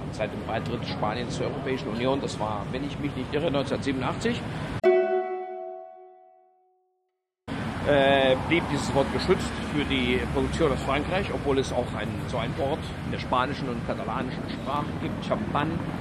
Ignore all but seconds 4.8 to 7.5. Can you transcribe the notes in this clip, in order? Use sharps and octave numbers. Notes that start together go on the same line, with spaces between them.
F#4 E5